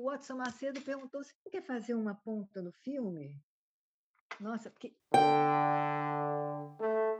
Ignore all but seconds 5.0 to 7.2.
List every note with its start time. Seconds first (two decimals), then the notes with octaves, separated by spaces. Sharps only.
5.14 D3 G5
6.80 A3